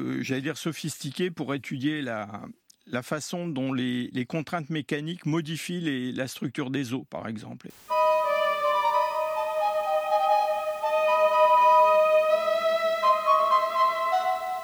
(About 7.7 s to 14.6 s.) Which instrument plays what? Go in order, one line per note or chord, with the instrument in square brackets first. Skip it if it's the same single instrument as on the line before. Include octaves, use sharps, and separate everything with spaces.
[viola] D#5 [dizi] B5
[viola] D5
[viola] D5 [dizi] C6
[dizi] B5
A#5
B5
[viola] D#5
[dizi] A5
G#5
G5
G#5
G5
G#5
[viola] D#5 [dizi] A5
[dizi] B5
B5
[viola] D#5
E5
[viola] D#5 [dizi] C6
[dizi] C#6
[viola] E5
[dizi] C6
C6
F#5